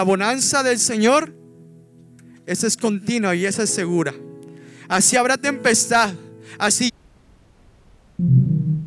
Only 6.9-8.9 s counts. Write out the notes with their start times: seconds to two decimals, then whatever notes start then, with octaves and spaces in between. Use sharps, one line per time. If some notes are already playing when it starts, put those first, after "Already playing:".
8.19 F3
8.28 C3
8.37 F#3
8.46 D#3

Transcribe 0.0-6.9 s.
bonanza del Señor, esa es continua y esa es segura. Así habrá tempestad, así